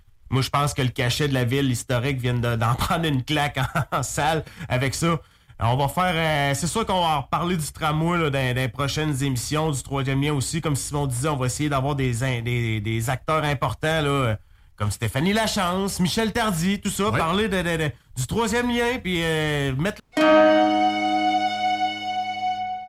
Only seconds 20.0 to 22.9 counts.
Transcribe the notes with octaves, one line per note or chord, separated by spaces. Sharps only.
G#2 D#4 F#5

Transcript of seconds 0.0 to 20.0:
Moi, je pense que le cachet de la ville historique vient d'en prendre une claque en salle avec ça. On va faire. Euh, c'est sûr qu'on va reparler du tramway là, dans, les prochaines émissions, du troisième lien aussi. Comme Simon disait, on va essayer d'avoir des, des, des, acteurs importants là, comme Stéphanie Lachance, Michel Tardy, tout ça, parler de, du troisième lien, puis euh, mettre